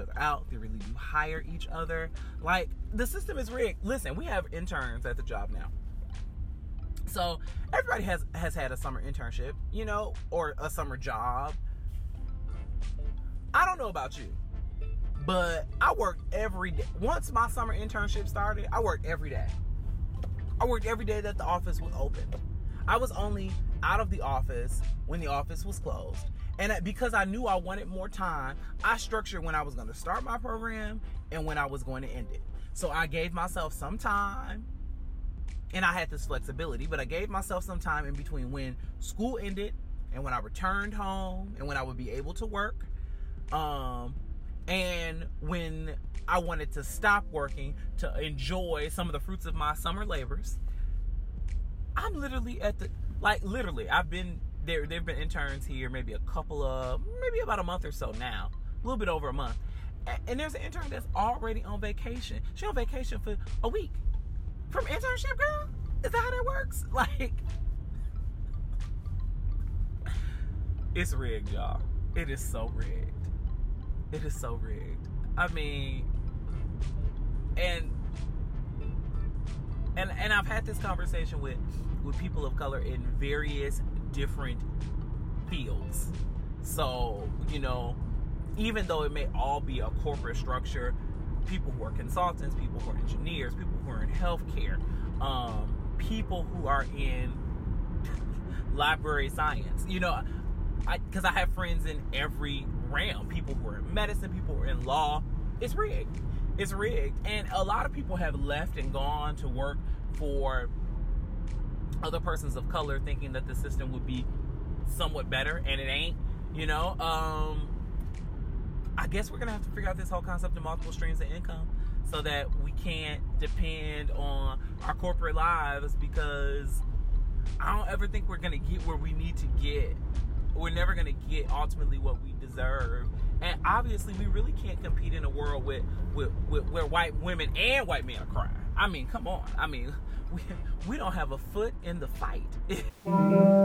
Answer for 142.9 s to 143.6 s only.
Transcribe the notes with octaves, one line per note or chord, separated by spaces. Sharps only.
F3 G3
D#3
F3 G3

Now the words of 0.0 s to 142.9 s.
other out. They really do hire each other. Like the system is rigged. Listen, we have interns at the job now. So everybody has has had a summer internship, you know, or a summer job. I don't know about you. But I worked every day. Once my summer internship started, I worked every day. I worked every day that the office was open. I was only out of the office when the office was closed. And because I knew I wanted more time, I structured when I was going to start my program and when I was going to end it. So I gave myself some time and I had this flexibility, but I gave myself some time in between when school ended and when I returned home and when I would be able to work. Um, and when I wanted to stop working to enjoy some of the fruits of my summer labors, I'm literally at the like literally I've been there there've been interns here maybe a couple of maybe about a month or so now, a little bit over a month. And there's an intern that's already on vacation. She's on vacation for a week. From internship girl? Is that how that works? Like it's rigged, y'all. It is so rigged. It is so rigged. I mean, and and and I've had this conversation with with people of color in various different fields. So, you know, even though it may all be a corporate structure, people who are consultants, people who are engineers, people who are in healthcare, um, people who are in library science, you know, because I, I have friends in every realm. People who are in medicine, people who are in law. It's rigged. It's rigged. And a lot of people have left and gone to work for other persons of color thinking that the system would be somewhat better and it ain't, you know. Um I guess we're gonna have to figure out this whole concept of multiple streams of income so that we can't depend on our corporate lives because I don't ever think we're gonna get where we need to get we're never to get ultimately what we deserve. And obviously, we really can't compete in a world with, with, with where white women and white men are crying. I mean, come on. I mean, we, we don't have a foot in the fight